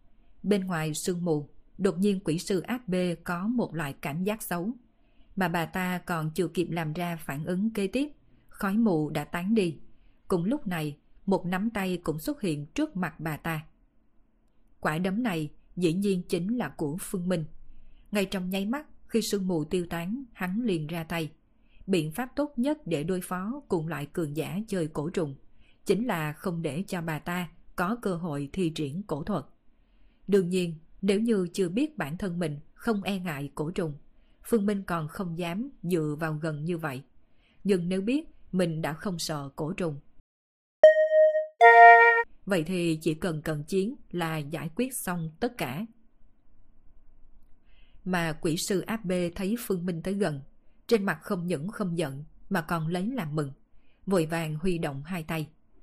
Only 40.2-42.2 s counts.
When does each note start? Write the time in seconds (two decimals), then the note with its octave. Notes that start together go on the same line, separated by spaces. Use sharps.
40.83 D#5
41.61 A#4 F5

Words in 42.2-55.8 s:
vậy thì chỉ cần cần chiến là giải quyết xong tất cả. Mà quỷ sư áp bê thấy Phương Minh tới gần, trên mặt không những không giận mà còn lấy làm mừng, vội vàng huy động hai tay.